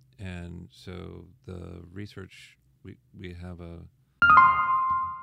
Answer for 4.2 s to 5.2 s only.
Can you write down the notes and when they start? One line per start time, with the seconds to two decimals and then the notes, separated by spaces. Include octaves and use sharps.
4.22 F6
4.30 D#6
4.37 C6